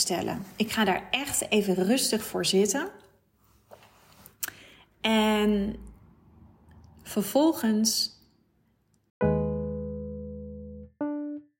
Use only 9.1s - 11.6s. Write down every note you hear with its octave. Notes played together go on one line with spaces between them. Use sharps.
D#2 G#3 B4
D4